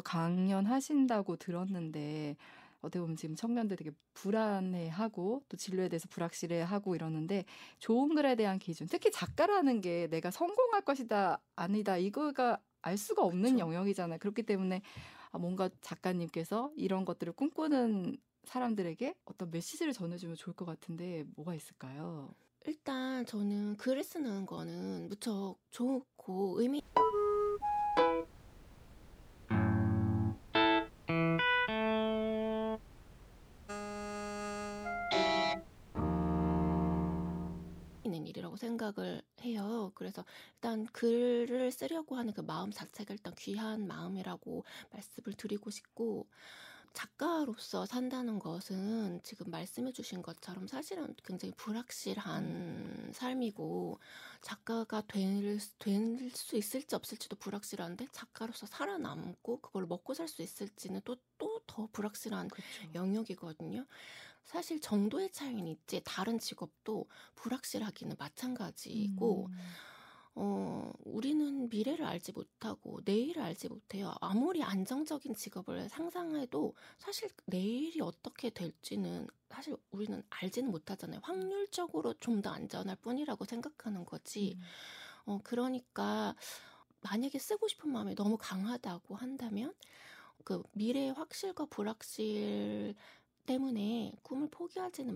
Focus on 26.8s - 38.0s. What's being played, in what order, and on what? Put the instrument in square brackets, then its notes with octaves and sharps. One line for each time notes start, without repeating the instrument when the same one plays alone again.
[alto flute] A4 [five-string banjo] B5
[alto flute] G#4
G#5
[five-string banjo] E4 B4
[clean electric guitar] F#2 A2
E4 A4
[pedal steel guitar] E3
B4
A3
[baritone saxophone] G#3
[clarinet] F5
[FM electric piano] F#3 G3 E4 [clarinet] E5 [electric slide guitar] F5 G#5
[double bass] D#2 F3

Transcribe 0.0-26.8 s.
강연하신다고 들었는데 어떻게 보면 지금 청년들 되게 불안해하고 또 진로에 대해서 불확실해하고 이러는데 좋은 글에 대한 기준, 특히 작가라는 게 내가 성공할 것이다 아니다 이거가 알 수가 없는 그렇죠. 영역이잖아요. 그렇기 때문에 아, 뭔가 작가님께서 이런 것들을 꿈꾸는 사람들에게 어떤 메시지를 전해주면 좋을 것 같은데 뭐가 있을까요? 일단 저는 글을 쓰는 거는 무척 좋고 의미